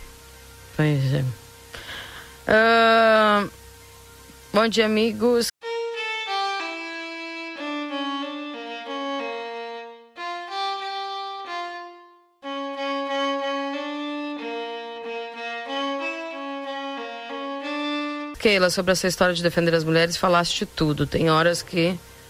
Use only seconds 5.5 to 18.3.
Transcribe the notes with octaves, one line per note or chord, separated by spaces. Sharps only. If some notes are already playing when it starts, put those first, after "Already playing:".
A#4
A4
G4
E4
D4
C#4
D4
A#3
C#4
A#3
F4
G4
G4
F4
C#4
C#4
C#4
C#4
D4
A#3
A#3
A#3
C#4
E4
C#4
C#4
A#3
C#4
D4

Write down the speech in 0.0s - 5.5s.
Pois é. Uh, bom dia, amigos.